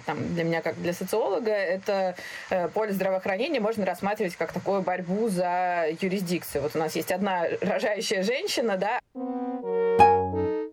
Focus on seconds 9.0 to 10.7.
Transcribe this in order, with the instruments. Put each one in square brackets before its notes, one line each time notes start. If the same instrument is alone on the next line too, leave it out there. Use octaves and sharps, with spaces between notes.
[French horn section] B3 C4
F#3 A#4
[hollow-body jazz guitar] F#2 G#5
[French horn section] D#4 A4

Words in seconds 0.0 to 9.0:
там для меня, как для социолога, это э, поле здравоохранения можно рассматривать как такую борьбу за юрисдикцию. Вот у нас есть одна рожающая женщина, да,